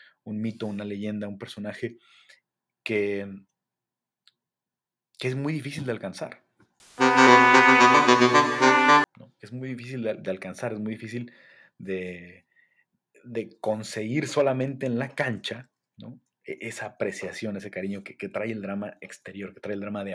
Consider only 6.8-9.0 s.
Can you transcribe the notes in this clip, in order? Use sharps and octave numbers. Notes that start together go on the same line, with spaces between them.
C3 B3
C3
B2
C3
C3
B2
D3
B2
B2
D3
C3 D4
D3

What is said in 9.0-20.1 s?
Es muy difícil de, alcanzar, es muy difícil de, conseguir solamente en la cancha e, esa apreciación, ese cariño que, trae el drama exterior, que trae el drama de